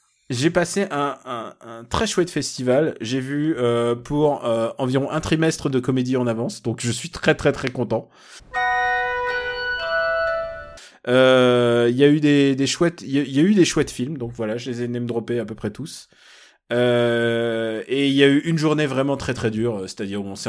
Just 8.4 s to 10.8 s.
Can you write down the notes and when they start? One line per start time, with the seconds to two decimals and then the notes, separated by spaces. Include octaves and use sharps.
8.54 B4 F#5 D#6 F#6 A#6
9.27 G#4 A#4 G5 F#6
9.79 C5 E5 D6
10.27 D5